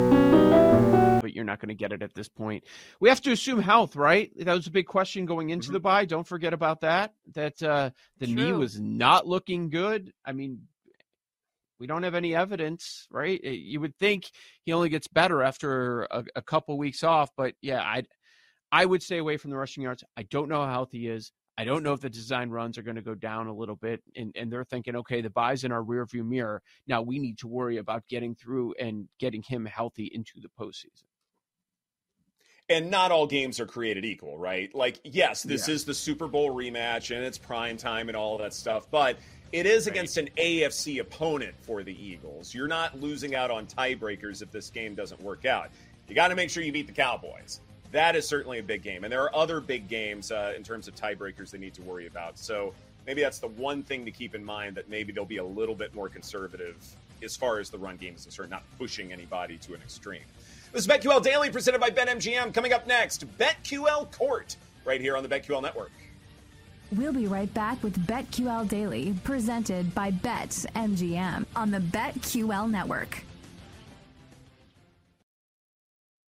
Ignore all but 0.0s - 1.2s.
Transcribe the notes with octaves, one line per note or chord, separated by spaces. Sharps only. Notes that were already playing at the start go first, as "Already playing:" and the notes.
Already playing: B2 F#3
C#4
G3 D#4
E4
A#2
F#4